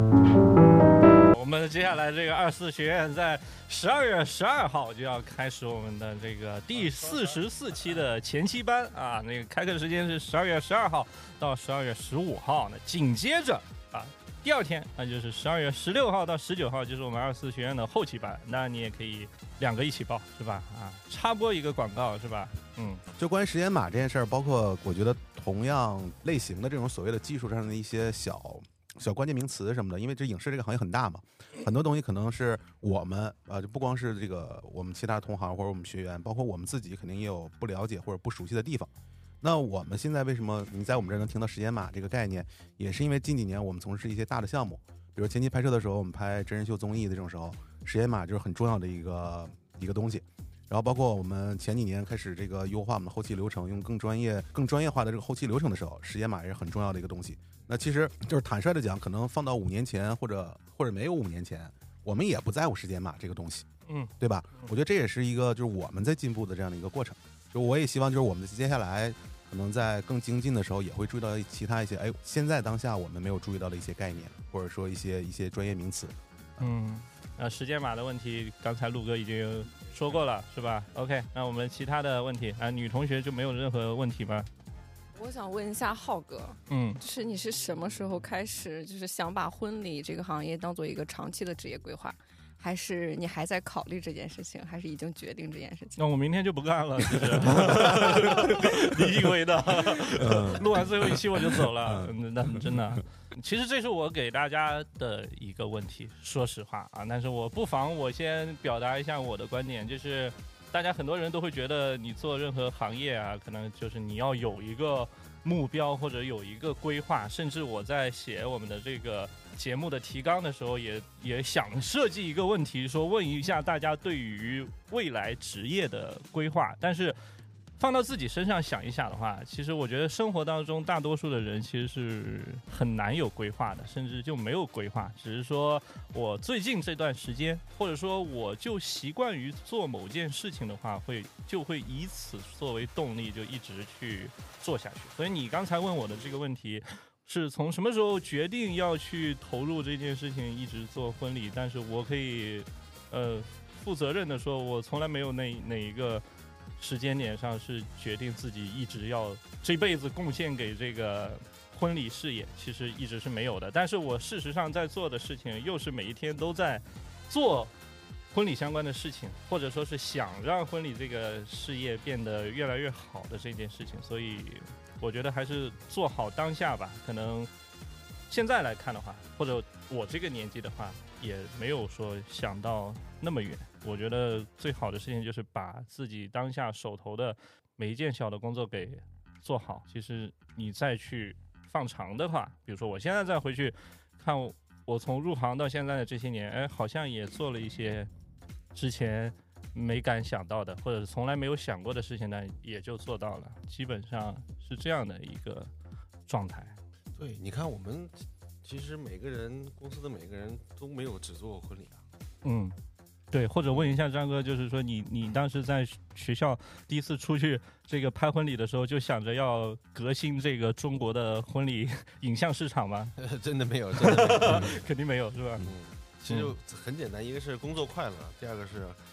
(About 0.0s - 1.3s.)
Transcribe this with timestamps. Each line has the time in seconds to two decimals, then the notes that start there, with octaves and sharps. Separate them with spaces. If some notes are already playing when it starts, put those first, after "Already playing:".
Already playing: A2
0.12 F#2
0.34 G3
0.57 E3
0.80 E3 D#4
1.02 G3 E4